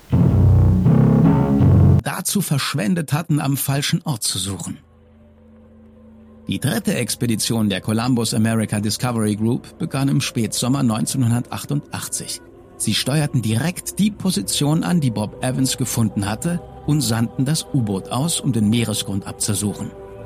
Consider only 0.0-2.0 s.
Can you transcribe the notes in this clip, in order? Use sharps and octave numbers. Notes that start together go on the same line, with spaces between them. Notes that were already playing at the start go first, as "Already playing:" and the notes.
F#1 F2 C3
B1 F#2
C3 E3 A#3
C#2 G#3 C#4
A#1 F#2 C#3 G3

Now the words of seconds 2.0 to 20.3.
dazu verschwendet hatten, am falschen Ort zu suchen. Die dritte Expedition der Columbus America Discovery Group begann im Spätsommer 1988. Sie steuerten direkt die Position an, die Bob Evans gefunden hatte, und sandten das U-Boot aus, um den Meeresgrund abzusuchen.